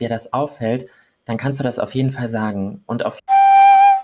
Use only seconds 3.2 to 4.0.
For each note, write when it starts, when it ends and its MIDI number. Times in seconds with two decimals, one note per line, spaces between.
3.29 3.92 79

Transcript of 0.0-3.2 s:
dir das auffällt, dann kannst du das auf jeden Fall sagen und auf